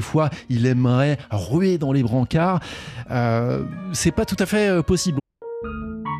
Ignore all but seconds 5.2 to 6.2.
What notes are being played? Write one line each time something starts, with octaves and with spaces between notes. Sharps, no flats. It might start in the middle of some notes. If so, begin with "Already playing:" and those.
A#4
G1 D2 A3 D#6 F6
E2 A3
D3 A#5 B5 C#6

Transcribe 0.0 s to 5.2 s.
fois il aimerait ruer dans les brancards. Euh, c'est pas tout à fait euh, possible.